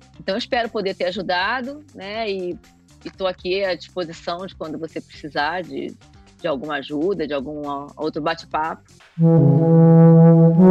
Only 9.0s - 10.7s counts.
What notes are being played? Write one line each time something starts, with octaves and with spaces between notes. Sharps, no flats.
E3
C#3
E3
F#3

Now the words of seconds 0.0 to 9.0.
Então, eu espero poder ter ajudado, né? E estou aqui à disposição de quando você precisar de, de alguma ajuda, de algum outro bate-papo.